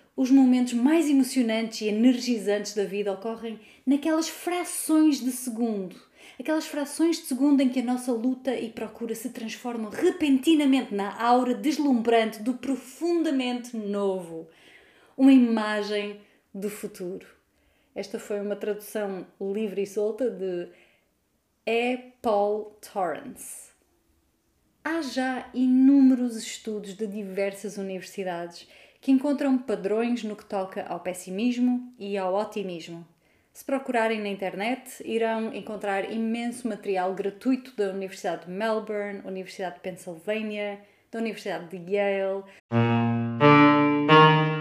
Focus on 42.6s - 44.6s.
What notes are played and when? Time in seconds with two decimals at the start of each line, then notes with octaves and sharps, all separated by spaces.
42.72 A#2
43.40 D3
44.09 D#3